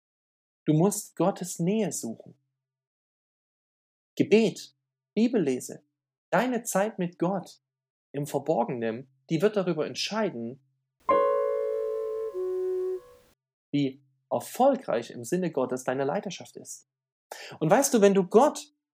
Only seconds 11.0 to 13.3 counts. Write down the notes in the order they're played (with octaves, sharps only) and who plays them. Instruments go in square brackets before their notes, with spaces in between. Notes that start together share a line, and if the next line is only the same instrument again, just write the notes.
[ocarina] A4 [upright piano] B4 C#5 C6
[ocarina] F#4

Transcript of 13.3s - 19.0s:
wie erfolgreich im Sinne Gottes deine Leiterschaft ist. Und weißt du, wenn du Gott